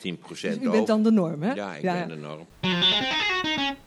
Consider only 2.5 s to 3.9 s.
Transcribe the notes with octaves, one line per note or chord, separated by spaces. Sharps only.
F#3
F3
F#3
G#3
C4
D#4
G#4
F#4
D#4
C#4